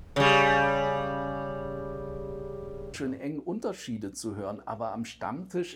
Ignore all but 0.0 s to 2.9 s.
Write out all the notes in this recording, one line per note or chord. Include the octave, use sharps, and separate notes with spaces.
C#3 G3